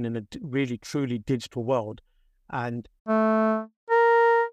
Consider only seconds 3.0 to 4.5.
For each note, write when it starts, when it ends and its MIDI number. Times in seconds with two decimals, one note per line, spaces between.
3.08 3.60 57
3.90 4.43 70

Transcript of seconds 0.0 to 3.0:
in a really truly digital world. And